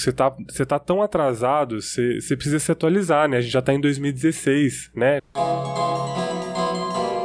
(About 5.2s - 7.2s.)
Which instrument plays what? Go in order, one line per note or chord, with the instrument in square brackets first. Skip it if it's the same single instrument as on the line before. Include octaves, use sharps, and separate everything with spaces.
[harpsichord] C#3 E3 G#3
C#6
C#3 E3 G#3 C6
A#5
B5
F#3 B3 E4 A#5
B5
A#5
F#3 B3 E4 C6
C6
A#5
B2 G3 A#3 B5